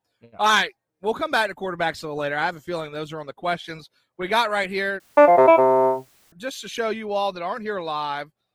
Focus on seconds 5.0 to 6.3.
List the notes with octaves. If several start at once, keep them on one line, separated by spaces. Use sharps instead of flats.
D4
F3
C3
E4
C3